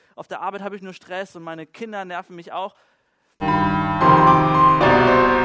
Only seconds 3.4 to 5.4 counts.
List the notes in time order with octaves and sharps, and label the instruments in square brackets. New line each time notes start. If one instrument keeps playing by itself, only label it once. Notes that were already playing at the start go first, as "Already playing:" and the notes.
Already playing: [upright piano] G2 D#3
B5
F2 C3 D#3 C6
B5
C6
D6
C6
C2 B2 D5
C5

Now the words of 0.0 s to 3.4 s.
Auf der Arbeit habe ich nur Stress und meine Kinder nerven mich auch